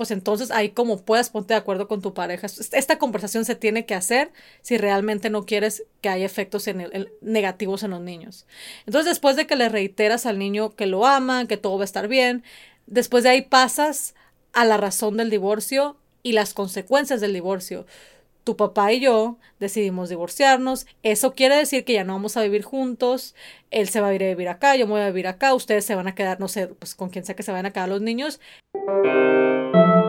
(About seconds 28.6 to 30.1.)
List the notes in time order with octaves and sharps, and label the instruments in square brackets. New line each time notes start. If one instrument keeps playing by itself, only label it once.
[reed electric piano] G4
[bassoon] G3
[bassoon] C3 [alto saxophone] D#3
[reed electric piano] F3 F#3 [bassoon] A3 [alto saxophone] E5